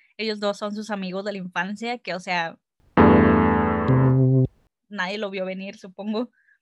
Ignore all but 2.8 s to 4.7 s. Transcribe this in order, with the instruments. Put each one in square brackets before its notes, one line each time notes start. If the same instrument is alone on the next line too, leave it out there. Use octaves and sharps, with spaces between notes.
[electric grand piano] E2 G2 A3
[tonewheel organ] C3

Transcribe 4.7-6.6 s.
nadie lo vio venir, supongo.